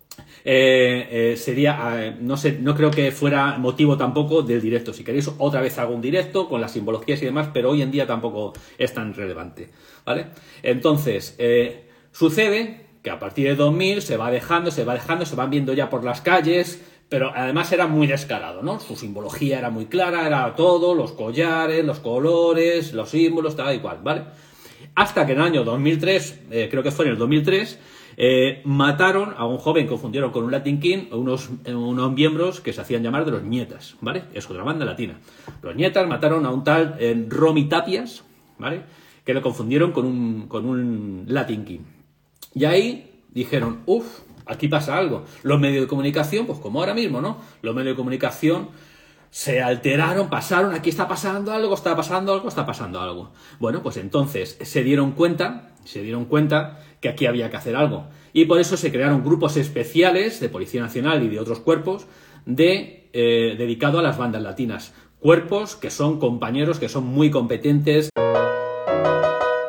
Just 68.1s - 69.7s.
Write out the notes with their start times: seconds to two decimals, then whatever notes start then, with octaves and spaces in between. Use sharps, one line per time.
68.16 A#2 A#4 C#5
68.35 B4 D#5
68.87 F#2 D#3 C#5 E5
69.05 B4 D#5
69.22 B4 D#5
69.40 B4 D#5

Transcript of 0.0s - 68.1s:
eh, eh, sería, no sé, no creo que fuera motivo tampoco del directo. Si queréis, otra vez hago un directo con las simbologías y demás, pero hoy en día tampoco es tan relevante, ¿vale? Entonces, sucede que a partir de 2000 se va dejando, se va dejando, se van viendo ya por las calles, pero además era muy descarado, ¿no? Su simbología era muy clara, era todo, los collares, los colores, los símbolos, tal igual, ¿vale? Hasta que en el año 2003, eh, creo que fue en el 2003, eh, mataron a un joven, confundieron con un Latin King, unos, unos miembros que se hacían llamar de los nietas, ¿vale? Es otra banda latina. Los nietas mataron a un tal eh, Romy Tapias, ¿vale? Que lo confundieron con un, con un Latin King. Y ahí dijeron, uff, aquí pasa algo. Los medios de comunicación, pues como ahora mismo, ¿no? Los medios de comunicación se alteraron, pasaron, aquí está pasando algo, está pasando algo, está pasando algo. Bueno, pues entonces se dieron cuenta, se dieron cuenta que aquí había que hacer algo. Y por eso se crearon grupos especiales de Policía Nacional y de otros cuerpos de, eh, dedicado a las bandas latinas cuerpos que son compañeros, que son muy competentes,